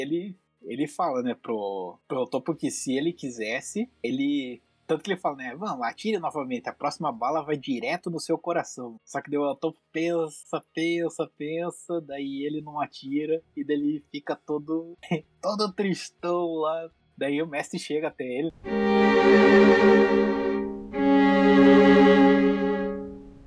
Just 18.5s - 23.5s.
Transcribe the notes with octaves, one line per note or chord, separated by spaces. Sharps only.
G#3 C#4 G4 A#4
G3 C#4 G#4